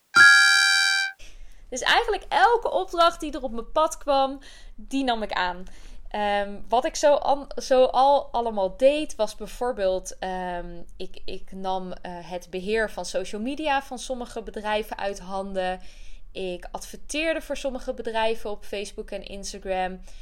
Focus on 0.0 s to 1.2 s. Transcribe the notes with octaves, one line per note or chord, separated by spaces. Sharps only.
G5 F6 G#6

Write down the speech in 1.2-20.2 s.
Dus eigenlijk elke opdracht die er op mijn pad kwam, die nam ik aan. Um, wat ik zo, zo, al allemaal deed, was bijvoorbeeld: um, ik, ik nam uh, het beheer van social media van sommige bedrijven uit handen. Ik adverteerde voor sommige bedrijven op Facebook en Instagram.